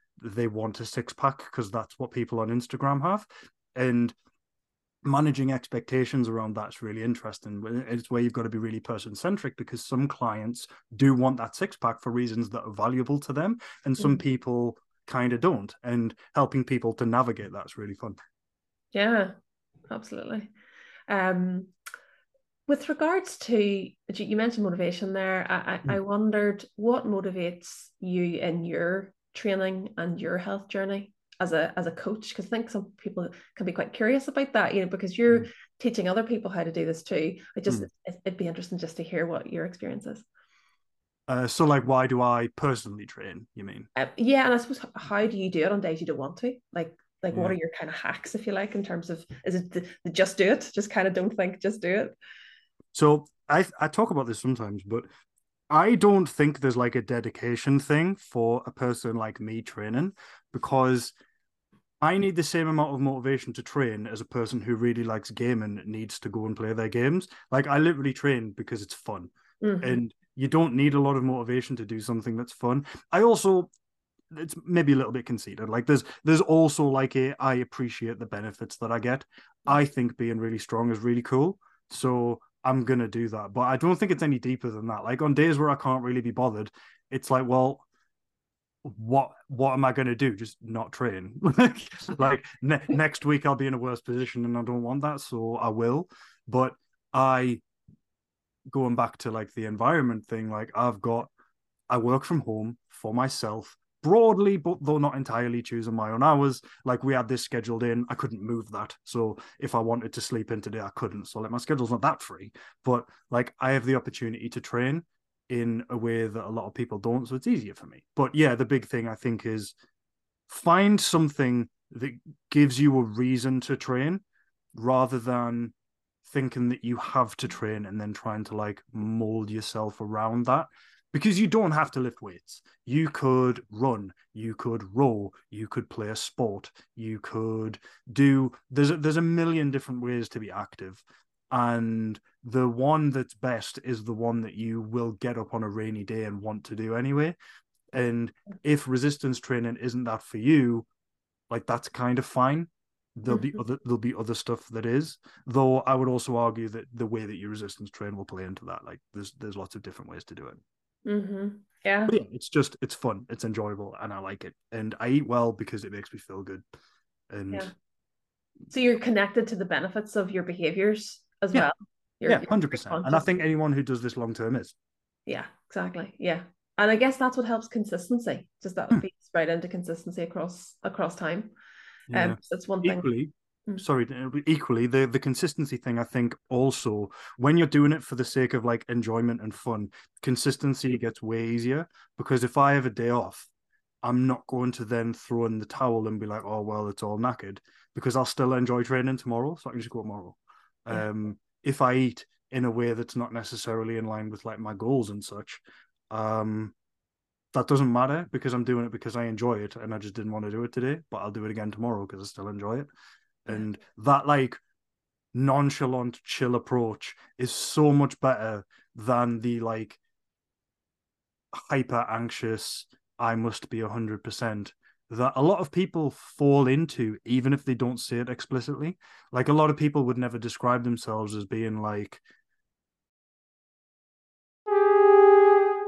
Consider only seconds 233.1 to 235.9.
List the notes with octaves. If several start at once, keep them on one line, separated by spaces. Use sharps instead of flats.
G4 G#4